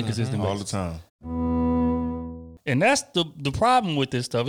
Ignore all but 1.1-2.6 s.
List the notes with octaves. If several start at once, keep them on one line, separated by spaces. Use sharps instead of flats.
E2 B3